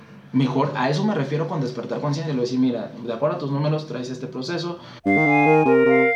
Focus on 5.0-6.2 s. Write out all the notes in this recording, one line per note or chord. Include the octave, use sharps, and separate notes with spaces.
G2 F5
D#3
D3 G#5
D#3 A#4
C3 A#4
C3 F5